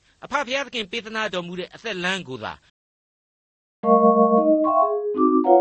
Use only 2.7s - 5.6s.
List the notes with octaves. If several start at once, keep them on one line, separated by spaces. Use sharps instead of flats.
G3 A3 A#4 D#5 F5 C#6
D#4 D#5
E5 F5 G5 C6 C#6
G#4
C4 D#4 F#4 D6
F4 B4 C#5 F5 F#5 A#5